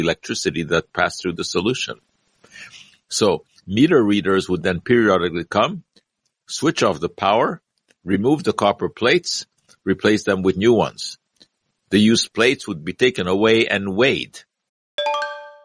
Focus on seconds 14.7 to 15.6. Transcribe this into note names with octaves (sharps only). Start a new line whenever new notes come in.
D5
A5
D6
G6